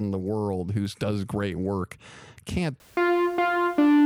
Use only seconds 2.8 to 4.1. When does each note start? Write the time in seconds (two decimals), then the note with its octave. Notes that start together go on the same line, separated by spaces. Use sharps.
2.97 F4
3.38 F4
3.78 D4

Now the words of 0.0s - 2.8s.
in the world who does great work can't